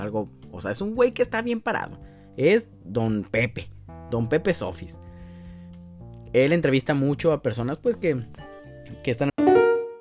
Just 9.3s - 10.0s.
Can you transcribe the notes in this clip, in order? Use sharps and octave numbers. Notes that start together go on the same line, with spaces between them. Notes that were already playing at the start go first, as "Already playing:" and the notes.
D4
F#4
A#4